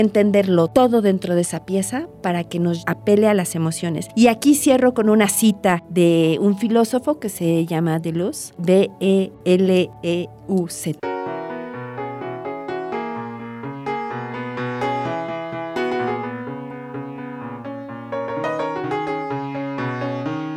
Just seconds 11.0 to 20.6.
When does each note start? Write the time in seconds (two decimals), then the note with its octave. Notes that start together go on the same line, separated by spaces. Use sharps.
11.03 C#4 F#4 A#4
11.26 E3
11.50 B3
11.74 B2
11.97 C#4 G#4
12.21 E3 F#4
12.45 C#4 G#4
12.68 E3 F#4
12.92 A#3 G#4
13.16 A#2
13.39 A#3
13.63 C#3
13.86 A#3 G#4
14.11 B2
14.34 B3
14.57 B2
14.81 C#4 G#4
15.05 E3
15.28 E3
15.52 E3
15.76 B3 F#4
15.91 F#4
16.00 A#2
16.07 G#4
16.23 B3
16.47 C#3
16.71 B3
16.94 C#3
17.18 B3
17.41 A#2
17.65 C#4
17.89 A#2
18.12 C#4 A#4 C#5
18.28 A#4 C#5
18.36 D#3
18.44 B4 D#5
18.59 C#4 A#4 C#5
18.76 F#4
18.84 D#3
18.91 G#4
19.07 C#4 G#4
19.30 C#3
19.55 C#4
19.78 B2
20.01 C#4
20.26 D#3